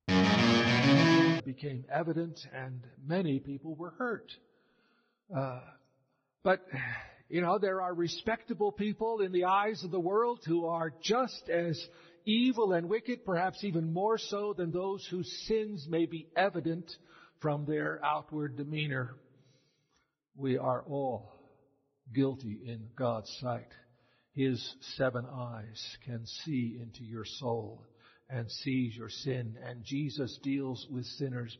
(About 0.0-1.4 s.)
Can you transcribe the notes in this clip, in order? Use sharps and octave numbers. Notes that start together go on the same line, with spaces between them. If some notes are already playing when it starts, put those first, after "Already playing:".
F#2
G#2
A#2
B2
C#3
E3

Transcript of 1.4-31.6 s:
became evident, and many people were hurt. Uh, but you know, there are respectable people in the eyes of the world who are just as evil and wicked, perhaps even more so than those whose sins may be evident from their outward demeanor. We are all guilty in God's sight. His seven eyes can see into your soul and sees your sin. And Jesus deals with sinners